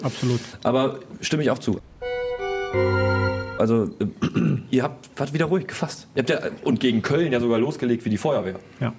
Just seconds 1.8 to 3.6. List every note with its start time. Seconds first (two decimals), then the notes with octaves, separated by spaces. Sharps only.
2.02 B4 F#5 B5
2.39 G4 F#5 D6
2.73 G2 C4 F#4 A#4 C5 B5 F6 C7